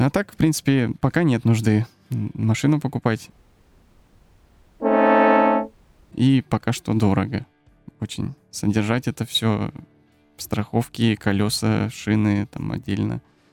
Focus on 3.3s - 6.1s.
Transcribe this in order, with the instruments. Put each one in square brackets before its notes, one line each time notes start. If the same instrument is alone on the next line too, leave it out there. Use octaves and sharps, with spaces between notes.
[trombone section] A3 C4 C#4 D#4 A4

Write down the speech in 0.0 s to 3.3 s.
А так, в принципе, пока нет нужды машину покупать.